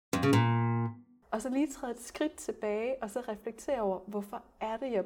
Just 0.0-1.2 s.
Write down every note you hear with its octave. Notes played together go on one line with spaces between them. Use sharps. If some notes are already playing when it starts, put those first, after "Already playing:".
F2
C#3
A#2